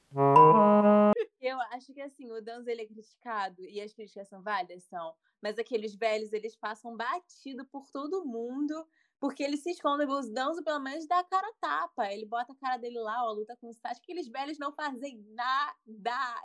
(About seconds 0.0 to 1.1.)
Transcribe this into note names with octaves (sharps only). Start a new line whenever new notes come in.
C#3
D#3 B5
A3
G#3
G#3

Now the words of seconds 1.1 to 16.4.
Eu acho que assim, o Danzo ele é criticado e as críticas são válidas, são. Mas aqueles velhos, eles passam batido por todo mundo porque ele se esconde, os Danzo pelo menos dá a cara tapa. Ele bota a cara dele lá, ó, luta com o Sasuke. Aqueles velhos não fazem nada.